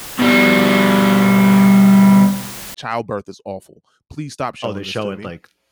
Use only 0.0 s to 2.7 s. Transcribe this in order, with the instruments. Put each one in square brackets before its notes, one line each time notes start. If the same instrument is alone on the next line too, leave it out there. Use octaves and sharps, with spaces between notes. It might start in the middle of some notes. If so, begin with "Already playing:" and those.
[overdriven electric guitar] B2 G3